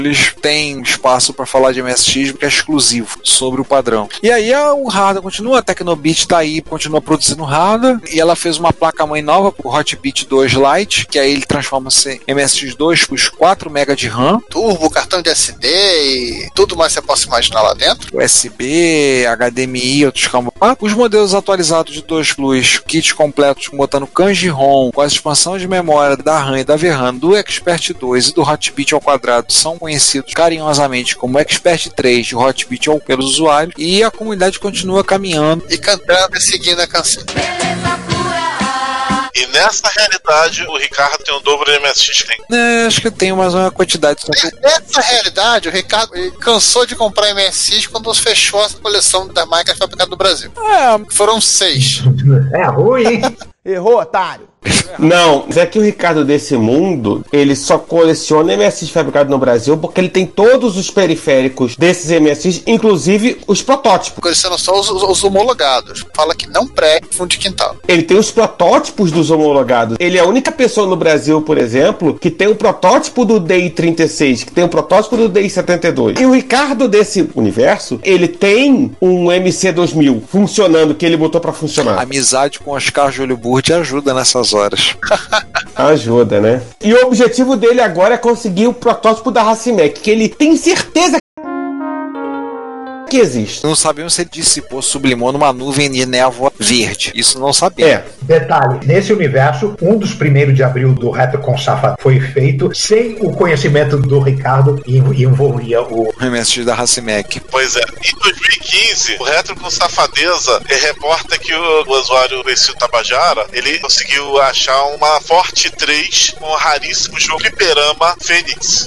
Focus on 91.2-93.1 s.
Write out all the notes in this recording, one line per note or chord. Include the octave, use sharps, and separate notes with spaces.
D#4
C#4 F4
D#4
C#4 A#4
G#4
A#4
C4
C5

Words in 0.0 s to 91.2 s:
Eles têm espaço para falar de MSX porque é exclusivo sobre o padrão. E aí a, o Rada continua, a Tecnobit tá aí, continua produzindo Rada. E ela fez uma placa-mãe nova, o Hotbit 2 Lite, que aí ele transforma-se em MSX2 com os 4 MB de RAM. Turbo, cartão de SD e tudo mais que você possa imaginar lá dentro. USB, HDMI, outros calma. Os modelos atualizados de 2 Plus, kits completos botando Kanji ROM, com a expansão de memória da RAM e da VRAM do Expert 2 e do Hotbit ao quadrado são conhecidos carinhosamente como Expert 3 e Hotbit ao pelos usuários e a comunidade continua caminhando E cantando e seguindo a canção. E nessa realidade, o Ricardo tem o dobro de MSX que tem. É, acho que eu tenho mais uma quantidade. Só que Nessa realidade, o Ricardo cansou de comprar MSX quando fechou a coleção da marca fabricada no Brasil. É, Foram seis. É ruim, hein? Errou, otário. Não, mas é que o Ricardo desse mundo, ele só coleciona MSX fabricado no Brasil porque ele tem todos os periféricos desses MSX, inclusive os protótipos. Colecionam só os, os- os homologados. Fala que não pré fundo de quintal. Ele tem os protótipos dos homologados. Ele é a única pessoa no Brasil, por exemplo, que tem o protótipo do DI36, que tem o protótipo do DI72. E o Ricardo desse universo, ele tem um MC2000 funcionando, que ele botou pra a funcionar. amizade com Oscar Júlio Burdi ajuda nessas horas. Ajuda, né? E o objetivo dele agora é conseguir o protótipo da Racimec, que ele tem certeza